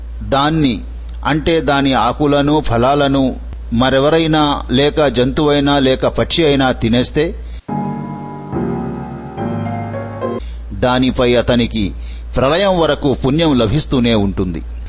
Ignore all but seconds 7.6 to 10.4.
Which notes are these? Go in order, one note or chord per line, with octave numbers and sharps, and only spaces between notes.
G1 G2 D#3 A#3 G#5
C#2 C3 F3 A#3
G#1 G#2 F3 A#3 G5
F5
C#5
A#2 G3 C5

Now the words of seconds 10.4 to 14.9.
దానిపై అతనికి ప్రళయం వరకు పుణ్యం లభిస్తూనే ఉంటుంది.